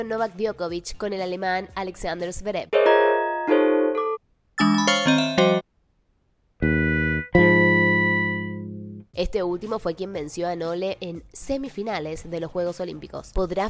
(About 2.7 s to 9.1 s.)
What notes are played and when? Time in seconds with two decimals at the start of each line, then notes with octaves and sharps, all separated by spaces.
2.73 G#4 A#4 C5 C#5 D#5 E5
2.86 F4 D#5 A#5 G#6
3.48 D#4 F4 G4 A4 C5 C#5
3.95 A4 D6
4.58 E3 G#3 D4 G#5 E6 A6
4.74 G#5 B5
4.87 C5 C#5 F5 C#6 F6 A6
5.06 D#3 C4 D#5
5.18 E5
5.38 F3 G3 F#4 C5 D#5
6.62 D#2 B4
7.35 G#2 F3 B5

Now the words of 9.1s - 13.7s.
Este último fue quien venció a Nole en semifinales de los Juegos Olímpicos. ¿Podrá